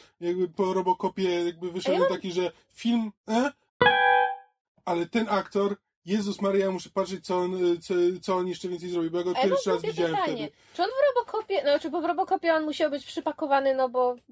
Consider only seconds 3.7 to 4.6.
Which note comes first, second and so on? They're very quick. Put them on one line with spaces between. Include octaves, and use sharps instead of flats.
B4 G#5 G5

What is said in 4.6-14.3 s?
ale ten aktor Jezus Maria, muszę patrzeć, co on, co, co on jeszcze więcej zrobi, bo ja go A pierwszy raz widziałem pytanie. wtedy. Czy on w Robocopie, no czy bo w Robocopie on musiał być przypakowany, no bo